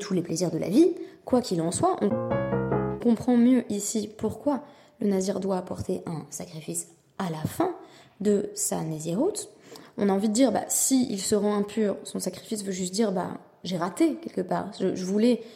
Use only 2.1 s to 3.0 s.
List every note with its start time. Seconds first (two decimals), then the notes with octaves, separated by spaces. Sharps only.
2.11 A#2 C5
2.30 C2 C#5
2.52 C2 A#4
2.71 C2 G#4